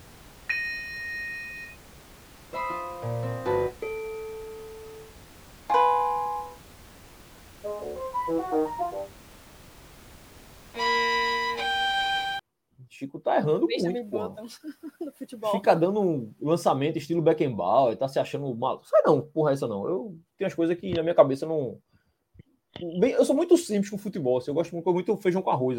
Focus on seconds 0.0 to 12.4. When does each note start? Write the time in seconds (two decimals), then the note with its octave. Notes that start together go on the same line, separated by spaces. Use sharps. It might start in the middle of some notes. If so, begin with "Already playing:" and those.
0.49 A#6 D#7
2.53 C5 E5 B5 C6 D#6
2.70 F4
3.02 A#2
3.23 C4
3.45 G1 F#4 B4 A5
3.82 A4
5.70 F4 B4 G#5 C6
7.64 G#3
7.81 D2
7.95 C5
8.14 B5
8.28 E3
8.39 F#4
8.52 D#3
8.66 A#5
8.78 F4
8.92 G2
10.74 A#3 B5
11.56 G5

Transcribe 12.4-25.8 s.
Chico tá errando muito, pô. no futebol. Fica dando um lançamento estilo Beckenbauer, tá se achando mal. Sai não, porra, essa não. Eu tenho as coisas que na minha cabeça não. Bem, eu sou muito simples com futebol, assim, eu gosto muito, muito feijão com arroz,